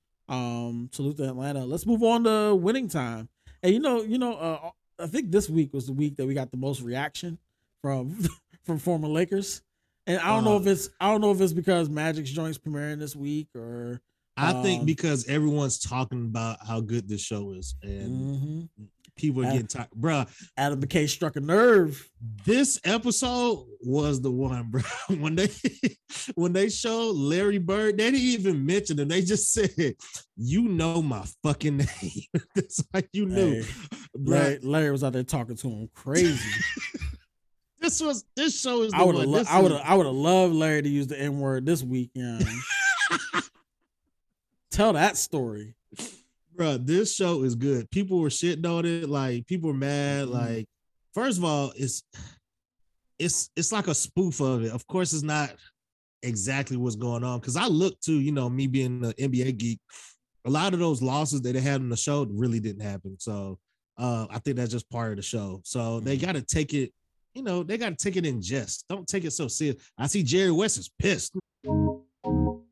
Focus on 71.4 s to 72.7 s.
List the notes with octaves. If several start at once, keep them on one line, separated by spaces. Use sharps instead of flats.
F2 C#3 G#3 D#4
D#2 C#3 F3 B3 D#4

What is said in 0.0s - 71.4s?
um salute to Atlanta. Let's move on to winning time. And you know, you know, uh I think this week was the week that we got the most reaction from from former Lakers. And I don't know if it's I don't know if it's because Magic's joints premiering this week or I think um, because everyone's talking about how good this show is, and people are Adam- getting tired, bruh. Adam McKay struck a nerve. This episode was the one, bro. When they when they showed Larry Bird, they didn't even mention him. They just said, "You know my fucking name." That's like you knew, Hey. Larry, Larry was out there talking to him crazy. This was this show is. The I would have one. I would have I would have loved Larry to use the N word this week. You know. Tell that story. Bro, this show is good. People were shitting on it. Like people were mad. Mm-hmm. Like, first of all, it's it's it's like a spoof of it. Of course, it's not exactly what's going on. Cause I look to, you know, me being an NBA geek, a lot of those losses that they had on the show really didn't happen. So uh I think that's just part of the show. So they Mm-hmm. gotta take it. You know, they got to take it in jest. Don't take it so serious. I see Jerry West is pissed.